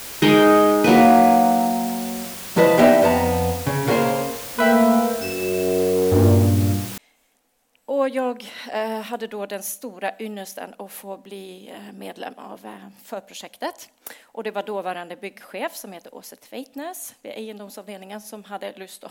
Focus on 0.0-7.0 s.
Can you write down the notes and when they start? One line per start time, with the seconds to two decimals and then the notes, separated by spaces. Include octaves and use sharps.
0.22 G#3 D#4 A#4
0.84 F#3 A#3 B4
2.56 C2 F3 E4 B4 D#5 A5
2.78 E3 B3 D#4 G4 D5 E5
3.02 F2 B3 A5 A#5
3.67 C#3
3.87 C#2 C#3 A#3 F#4 A#4 C5
4.59 A3 A#3 B4 E5 G5
5.21 F#2 E7
6.12 G2 A#2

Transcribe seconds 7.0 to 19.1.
Och jag eh, hade då den stora ynnesten att få bli eh, medlem av eh, förprojektet. Och det var dåvarande byggchef som heter Åse Tveitnäs vid egendomsavdelningen som hade lust att